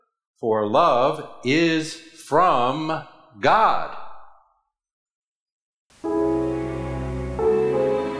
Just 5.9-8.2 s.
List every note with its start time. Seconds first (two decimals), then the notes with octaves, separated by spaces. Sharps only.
6.04 C2 C3 F#3 C#4 E4 G#4
7.39 D#2 C#3 G#3 C4 E4 F#4 A4
7.73 G#4 C5